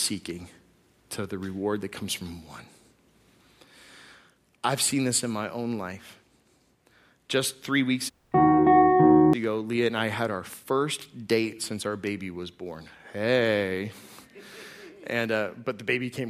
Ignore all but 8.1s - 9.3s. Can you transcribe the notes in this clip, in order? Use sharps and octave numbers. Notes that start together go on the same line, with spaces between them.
D#2 D#3 F#4
F#4
D#2 D#3